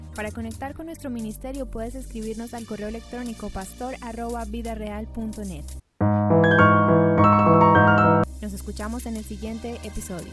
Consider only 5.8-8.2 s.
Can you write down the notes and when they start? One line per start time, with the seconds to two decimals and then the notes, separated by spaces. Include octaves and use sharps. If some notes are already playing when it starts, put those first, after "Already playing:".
6.01 G#2
6.30 E3
6.44 G#6
6.51 G6
6.58 G#2 C#6 F6
6.88 E3
7.18 G#2 C#6
7.24 E6
7.32 C#6
7.39 E6
7.46 E3 C#6
7.54 E6
7.61 A#5 C#6
7.75 G#2 G6
7.88 F6
7.98 E6
8.04 E3